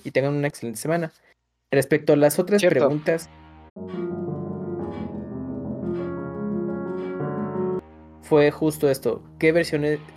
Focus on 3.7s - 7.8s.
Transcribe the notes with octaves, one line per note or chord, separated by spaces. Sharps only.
F#2
F3
G1
D3
F#2
F3
E2
F1
F1
C3
E2
F1
F3
C#4
C#3
G#3
F3
C#4
F#3
C#4
D3
A3
F#3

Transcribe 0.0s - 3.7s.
y tengan una excelente semana. Respecto a las otras Cierto. preguntas,